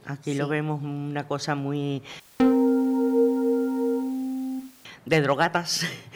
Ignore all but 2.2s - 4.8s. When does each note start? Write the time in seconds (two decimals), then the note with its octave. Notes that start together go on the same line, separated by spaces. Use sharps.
2.40 C4 A#4